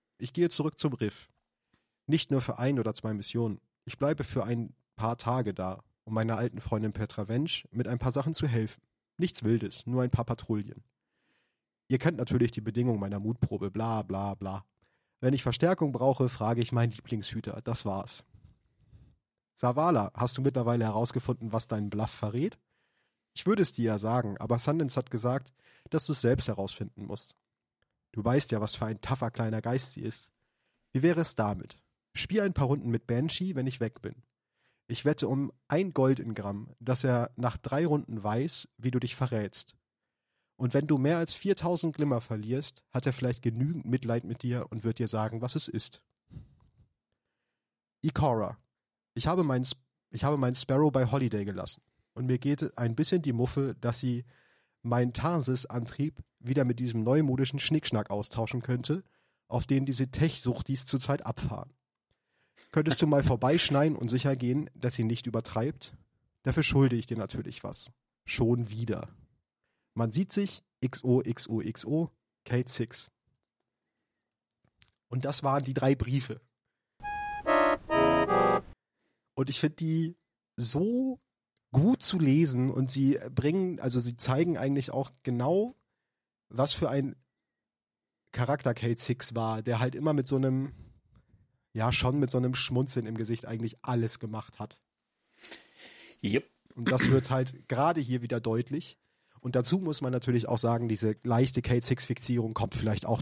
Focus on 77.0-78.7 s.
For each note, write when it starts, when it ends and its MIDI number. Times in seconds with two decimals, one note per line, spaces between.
77.04 77.40 80
77.47 77.74 62
77.47 77.74 63
77.47 77.74 65
77.47 77.74 73
77.47 77.74 75
77.47 77.74 76
77.90 78.23 40
77.90 78.23 49
77.90 78.23 64
77.90 78.23 75
77.90 78.23 82
78.27 78.57 47
78.27 78.57 53
78.27 78.57 55
78.27 78.57 59
78.27 78.57 67
78.27 78.57 68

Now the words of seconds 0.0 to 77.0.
Ich gehe zurück zum Riff. Nicht nur für ein oder zwei Missionen. Ich bleibe für ein paar Tage da, um meiner alten Freundin Petra Wensch mit ein paar Sachen zu helfen. Nichts Wildes, nur ein paar Patrouillen. Ihr kennt natürlich die Bedingungen meiner Mutprobe, bla bla bla. Wenn ich Verstärkung brauche, frage ich meinen Lieblingshüter. Das war's. Savala, hast du mittlerweile herausgefunden, was dein Bluff verrät? Ich würde es dir ja sagen, aber Sundance hat gesagt, dass du es selbst herausfinden musst. Du weißt ja, was für ein taffer kleiner Geist sie ist. Wie wäre es damit? Spiel ein paar Runden mit Banshee, wenn ich weg bin. Ich wette um ein Gold in Gramm, dass er nach drei Runden weiß, wie du dich verrätst. Und wenn du mehr als 4000 Glimmer verlierst, hat er vielleicht genügend Mitleid mit dir und wird dir sagen, was es ist. Ikora. Ich habe meinen ich habe meinen Sparrow bei Holiday gelassen. Und mir geht ein bisschen die Muffe, dass sie meinen Tarsis-Antrieb wieder mit diesem neumodischen Schnickschnack austauschen könnte, auf den diese Tech-Suchtis zurzeit abfahren. Könntest du mal vorbeischneien und sicher gehen, dass sie nicht übertreibt? Dafür schulde ich dir natürlich was. Schon wieder. Man sieht sich, XOXOXO, Kate 6. Und das waren die drei Briefe.